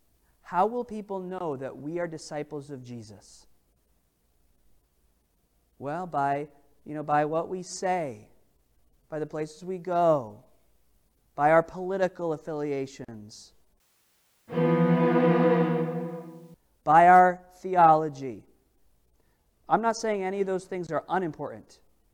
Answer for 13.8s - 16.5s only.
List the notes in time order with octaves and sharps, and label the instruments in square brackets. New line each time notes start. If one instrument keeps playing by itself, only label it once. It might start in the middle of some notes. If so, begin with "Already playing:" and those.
[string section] E3 F3 B3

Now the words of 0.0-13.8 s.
how will people know that we are disciples of Jesus? Well, by, you know, by what we say, by the places we go, by our political affiliations,